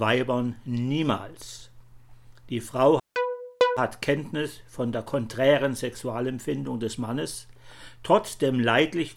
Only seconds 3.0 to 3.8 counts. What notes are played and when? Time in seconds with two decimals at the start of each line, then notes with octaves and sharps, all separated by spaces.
3.16 B4
3.61 B4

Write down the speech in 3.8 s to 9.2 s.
hat Kenntnis von der konträren Sexualempfindung des Mannes, trotzdem leidlich